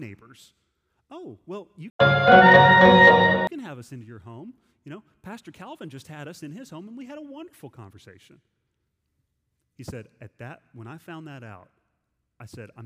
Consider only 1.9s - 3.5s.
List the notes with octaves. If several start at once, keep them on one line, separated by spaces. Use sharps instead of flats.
C#3 F5
F5
F#3 B3 F#5
A#5
C#3
F#3 B3
D#3